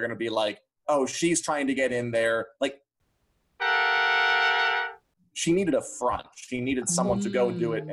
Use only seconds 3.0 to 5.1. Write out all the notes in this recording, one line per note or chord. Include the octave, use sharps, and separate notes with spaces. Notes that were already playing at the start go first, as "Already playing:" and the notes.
G4 A4 A#4 F5 F#5